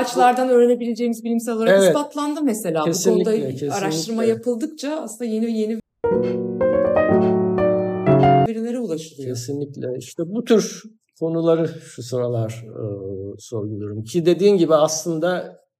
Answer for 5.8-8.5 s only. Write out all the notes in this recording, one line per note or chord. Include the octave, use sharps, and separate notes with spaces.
A#4
A#2 F#3 B4
C5
C#5
D5
D#5
A2 F#3
D5
C#3 F#3 E5
F5